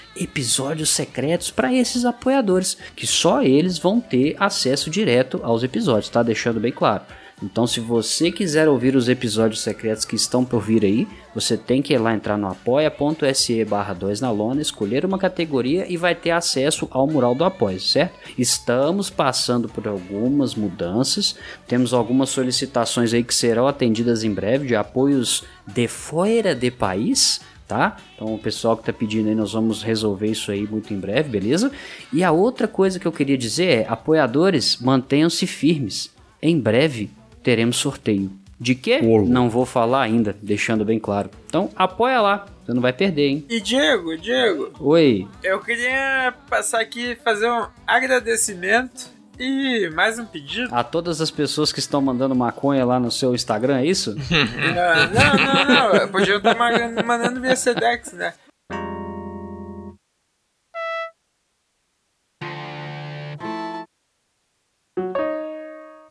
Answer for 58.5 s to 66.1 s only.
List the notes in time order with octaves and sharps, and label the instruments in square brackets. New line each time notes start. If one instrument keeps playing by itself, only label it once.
[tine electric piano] F2 G3 G#3 F4 A#5 C#6
[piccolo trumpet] E5
[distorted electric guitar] D2 [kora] F3
[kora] F3 A3 [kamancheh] E4 A5
[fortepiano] F#3
D#4 C#5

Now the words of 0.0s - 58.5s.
episódios secretos para esses apoiadores, que só eles vão ter acesso direto aos episódios, tá? Deixando bem claro. Então, se você quiser ouvir os episódios secretos que estão por vir aí, você tem que ir lá entrar no apoia.se barra 2 na lona, escolher uma categoria e vai ter acesso ao mural do apoio, certo? Estamos passando por algumas mudanças, temos algumas solicitações aí que serão atendidas em breve de apoios de fora de país, tá? Então o pessoal que tá pedindo aí, nós vamos resolver isso aí muito em breve, beleza? E a outra coisa que eu queria dizer é, apoiadores, mantenham-se firmes. Em breve teremos sorteio. De quê? Não vou falar ainda, deixando bem claro. Então apoia lá, você não vai perder, hein? E Diego, Diego, Oi. eu queria passar aqui e fazer um agradecimento e mais um pedido. A todas as pessoas que estão mandando maconha lá no seu Instagram, é isso? Ah, não, não, não. Podia estar mandando, mandando via Sedex, né?